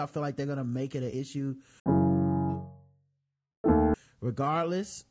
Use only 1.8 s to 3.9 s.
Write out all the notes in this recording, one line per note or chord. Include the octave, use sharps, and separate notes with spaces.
F#2 C#3 E3
D#2 D#3 A3